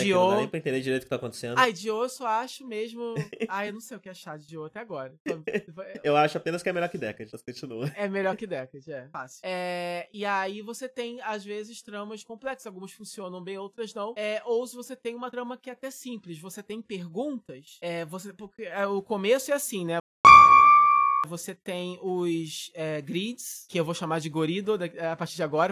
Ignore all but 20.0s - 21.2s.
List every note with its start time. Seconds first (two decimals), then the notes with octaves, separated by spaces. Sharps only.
20.25 C#6 D6 D7